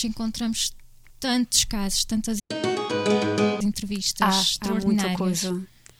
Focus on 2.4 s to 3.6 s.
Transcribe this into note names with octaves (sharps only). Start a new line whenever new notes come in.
D#4
F#4
G#4
G#2 B4
G#3 B3
G#2
G#3 B3